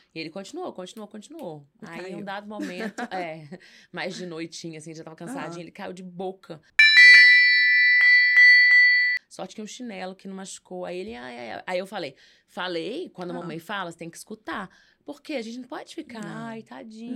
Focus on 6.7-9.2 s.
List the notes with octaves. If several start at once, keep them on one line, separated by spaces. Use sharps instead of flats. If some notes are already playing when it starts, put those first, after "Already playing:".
A6 D7
B6
A6 D7
B6
B6
B6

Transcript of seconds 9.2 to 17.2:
Só tinha um chinelo que não machucou. Aí ele, ai, ai, ai. aí eu falei, falei, quando a Aham. mamãe fala, você tem que escutar. Porque a gente não pode ficar, Não. ai, tadinho.